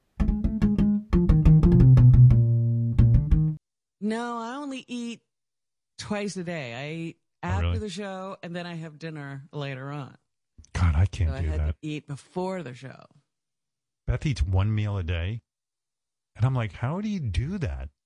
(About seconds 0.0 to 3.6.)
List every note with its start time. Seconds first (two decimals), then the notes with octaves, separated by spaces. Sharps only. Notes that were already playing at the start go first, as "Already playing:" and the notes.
0.20 A3
0.28 G#3
0.44 A3
0.62 G#3
0.78 G#3
1.13 F3
1.29 D#3
1.45 D#3
1.63 F3
1.72 B2
1.80 C3
1.97 B2
2.14 B2
2.30 A#2
2.98 A#2
3.14 D3
3.31 D#3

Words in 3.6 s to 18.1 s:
No, I only eat twice a day. I eat Oh, after really? the show and then I have dinner later on. God, I can't so I do had that. to eat before the show. Beth eats one meal a day, and I'm like, how do you do that?